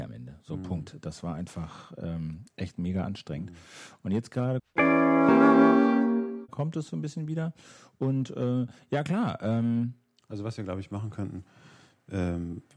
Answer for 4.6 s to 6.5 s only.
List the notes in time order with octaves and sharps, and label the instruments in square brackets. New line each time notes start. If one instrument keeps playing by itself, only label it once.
[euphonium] E3 [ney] C#4 [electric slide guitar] G#4 D5
[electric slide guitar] A#3 [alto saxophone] G4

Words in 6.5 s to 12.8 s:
kommt es so ein bisschen wieder. Und äh, ja klar. Ähm, also was wir, glaube ich, machen könnten, ähm,